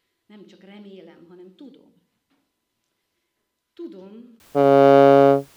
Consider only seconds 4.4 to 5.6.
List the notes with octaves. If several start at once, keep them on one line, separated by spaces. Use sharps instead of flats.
C#3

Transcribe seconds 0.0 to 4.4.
nem csak remélem, hanem tudom. Tudom,